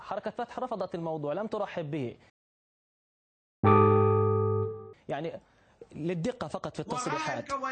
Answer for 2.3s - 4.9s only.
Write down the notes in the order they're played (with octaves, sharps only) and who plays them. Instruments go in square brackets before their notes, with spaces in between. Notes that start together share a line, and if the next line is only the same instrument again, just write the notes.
[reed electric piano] G#2 G4 A4 D6 D#6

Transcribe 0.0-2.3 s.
حركة فتح رفضت الموضوع لم ترحب به.